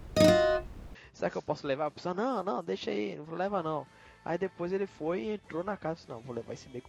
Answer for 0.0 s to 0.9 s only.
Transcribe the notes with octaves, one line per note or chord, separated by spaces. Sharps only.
D#4 F4 F#4 D#5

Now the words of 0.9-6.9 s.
Será que eu posso levar? A pessoa, não, não, deixa aí, não leva não. Aí depois ele foi e entrou na casa e disse, não, vou levar esse bacon